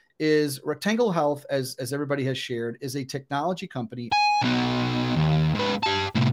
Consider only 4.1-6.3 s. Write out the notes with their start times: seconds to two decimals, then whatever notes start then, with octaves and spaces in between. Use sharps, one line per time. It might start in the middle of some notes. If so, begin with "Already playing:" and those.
4.12 G#5
4.41 B1 B2
5.16 D#2
5.55 G#2 B4
5.83 G4 A5
6.15 A2 C3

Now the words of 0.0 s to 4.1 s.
is rectangle health as as everybody has shared is a technology company.